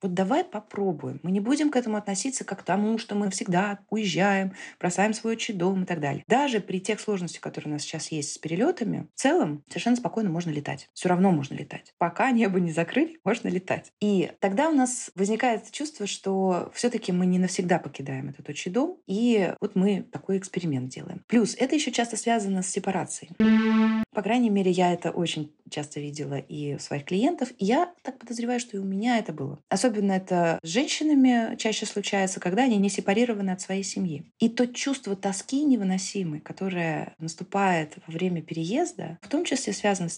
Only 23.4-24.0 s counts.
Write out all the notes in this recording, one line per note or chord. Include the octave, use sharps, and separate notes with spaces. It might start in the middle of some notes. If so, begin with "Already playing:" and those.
Already playing: A3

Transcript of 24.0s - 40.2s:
По крайней мере, я это очень часто видела и у своих клиентов. И я так подозреваю, что и у меня это было. Особенно это с женщинами чаще случается, когда они не сепарированы от своей семьи. И то чувство тоски невыносимой, которое наступает во время переезда, в том числе связано с